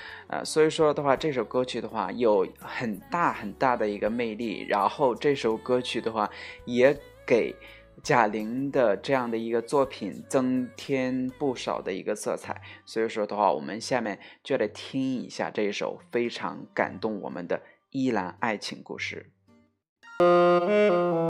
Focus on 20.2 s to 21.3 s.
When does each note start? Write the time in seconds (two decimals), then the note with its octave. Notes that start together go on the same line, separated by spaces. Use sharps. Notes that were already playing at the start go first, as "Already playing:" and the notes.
Already playing: F3
20.60 F3
20.67 G#3
20.90 F3
21.12 E3